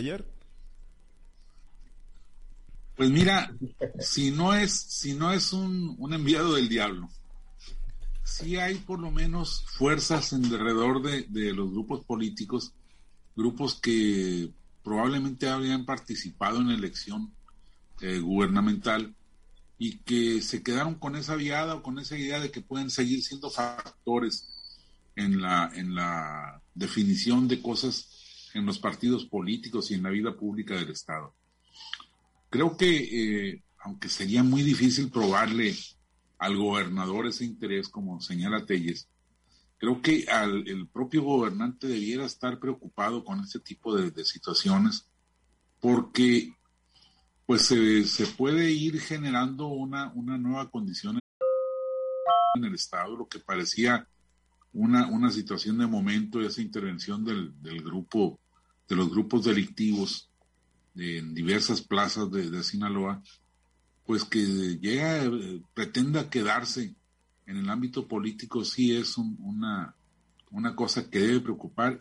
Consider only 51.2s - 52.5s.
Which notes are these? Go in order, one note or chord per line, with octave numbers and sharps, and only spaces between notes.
C5 D#6
F5 C#6 E6 G7